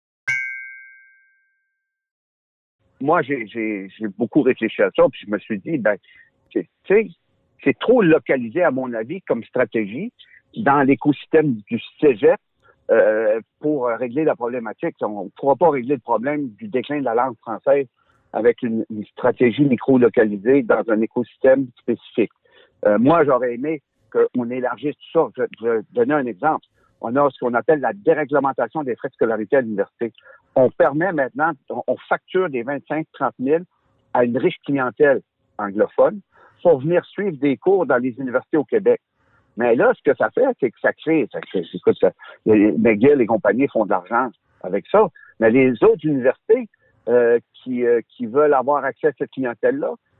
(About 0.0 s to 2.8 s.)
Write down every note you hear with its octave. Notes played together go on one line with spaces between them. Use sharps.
G6 C7 C#7